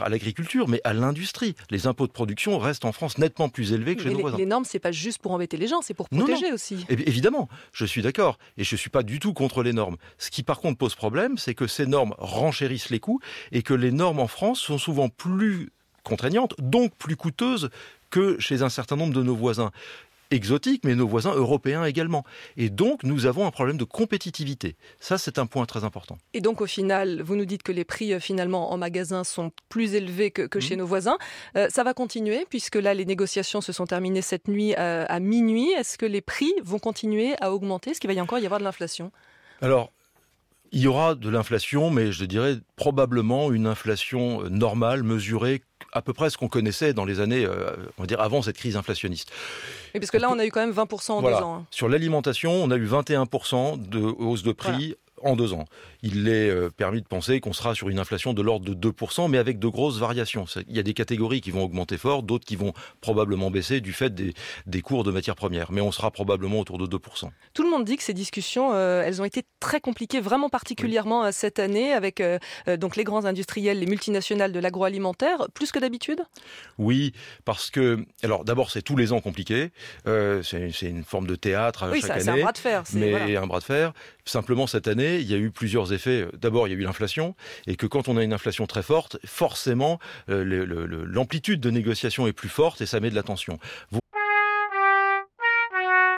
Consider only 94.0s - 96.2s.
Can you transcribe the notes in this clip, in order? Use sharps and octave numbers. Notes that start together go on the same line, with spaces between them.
G#4
G4
A#4
F#4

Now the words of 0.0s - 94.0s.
à l'agriculture, mais à l'industrie. Les impôts de production restent en France nettement plus élevés que chez nos voisins. Les normes, c'est pas juste pour embêter les gens, c'est pour protéger aussi. Évidemment, je suis d'accord, et je suis pas du tout contre les normes. Ce qui par contre pose problème, c'est que ces normes renchérissent les coûts et que les normes en France sont souvent plus contraignantes, donc plus coûteuses que chez un certain nombre de nos voisins exotiques, mais nos voisins européens également. Et donc, nous avons un problème de compétitivité. Ça, c'est un point très important. Et donc, au final, vous nous dites que les prix, euh, finalement, en magasin sont plus élevés que, chez mhm. nos voisins. Euh, ça va continuer, puisque là, les négociations se sont terminées cette nuit euh, à minuit. Est-ce que les prix vont continuer à augmenter? Est-ce qu'il va y encore y avoir de l'inflation? Alors, il y aura de l'inflation, mais je dirais probablement une inflation normale, mesurée à peu près ce qu'on connaissait dans les années, euh, on va dire, avant cette crise inflationniste. Et parce que là, on a eu quand même 20% en deux ans. Hein. Sur l'alimentation, on a eu 21% de hausse de prix en deux ans. Il est euh, permis de penser qu'on sera sur une inflation de l'ordre de 2%, mais avec de grosses variations. Il y a des catégories qui vont augmenter fort, d'autres qui vont probablement baisser du fait des, des cours de matières premières, mais on sera probablement autour de 2%. Tout le monde dit que ces discussions, euh, elles ont été très compliquées, vraiment particulièrement euh, cette année, avec donc les grands industriels, les multinationales de l'agroalimentaire, plus que d'habitude? Oui, parce que, alors d'abord c'est tous les ans compliqué, c'est une forme de théâtre oui, chaque année. c'est un bras de fer. Mais un bras de fer. Simplement cette année, il y a eu plusieurs effets. D'abord, il y a eu l'inflation, et que quand on a une inflation très forte, forcément, euh, l'amplitude de négociation est plus forte et ça met de la tension. Vous